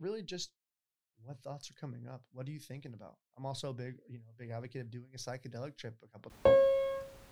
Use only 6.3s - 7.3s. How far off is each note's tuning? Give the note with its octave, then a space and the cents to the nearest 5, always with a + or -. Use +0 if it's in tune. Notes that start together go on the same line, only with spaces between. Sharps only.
C#5 -40